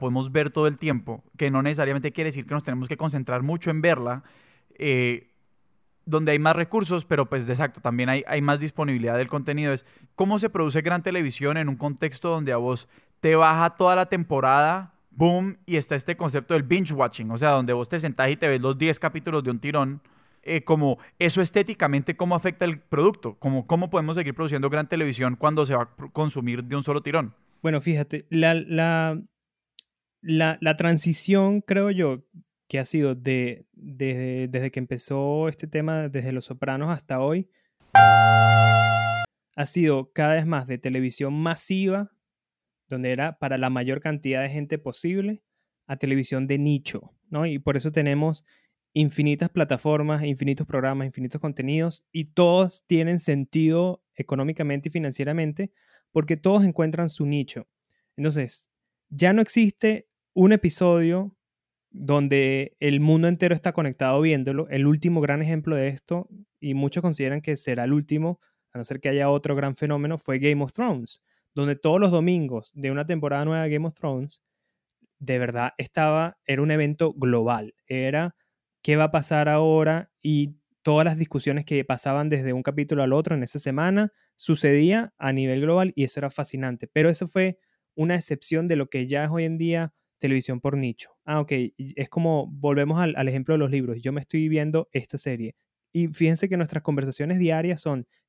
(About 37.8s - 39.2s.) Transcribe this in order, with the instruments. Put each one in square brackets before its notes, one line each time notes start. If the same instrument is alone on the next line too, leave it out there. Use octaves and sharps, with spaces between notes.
[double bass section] A2 [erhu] F5 [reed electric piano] G5